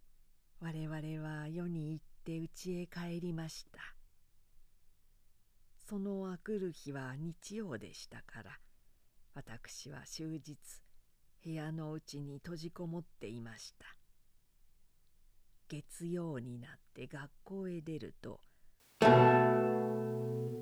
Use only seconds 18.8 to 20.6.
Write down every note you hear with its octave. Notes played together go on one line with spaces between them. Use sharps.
B2 A3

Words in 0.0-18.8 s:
我々は世に行って家へ帰りました。そのあくる日は日曜でしたから私は終日部屋のうちに閉じこもっていました。月曜になって学校へ出ると